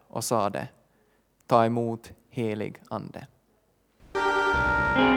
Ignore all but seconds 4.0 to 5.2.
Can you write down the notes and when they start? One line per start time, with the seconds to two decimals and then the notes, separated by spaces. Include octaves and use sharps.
4.15 D4 G4 A#4
4.53 B1
4.96 C4 G#4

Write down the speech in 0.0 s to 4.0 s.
och sade, ta emot helig ande.